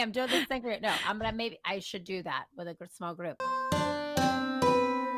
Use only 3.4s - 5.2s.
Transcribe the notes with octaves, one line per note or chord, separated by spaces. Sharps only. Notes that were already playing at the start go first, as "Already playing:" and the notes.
Already playing: C5
D4
C4
B4